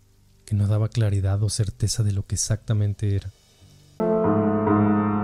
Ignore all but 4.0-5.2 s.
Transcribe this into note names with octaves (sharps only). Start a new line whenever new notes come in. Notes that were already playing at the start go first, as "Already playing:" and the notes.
Already playing: F3 A3
G#2
G#2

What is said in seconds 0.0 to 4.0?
que no daba claridad o certeza de lo que exactamente era,